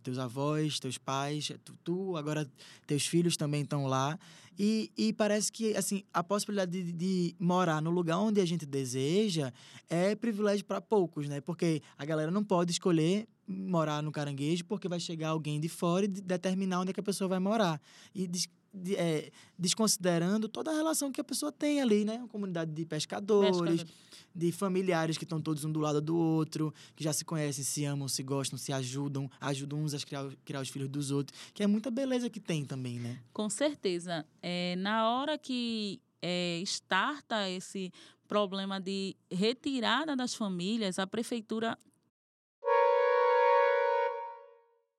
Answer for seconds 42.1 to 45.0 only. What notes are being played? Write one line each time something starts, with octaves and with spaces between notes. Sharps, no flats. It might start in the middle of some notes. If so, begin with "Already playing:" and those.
A#4 B4 C#5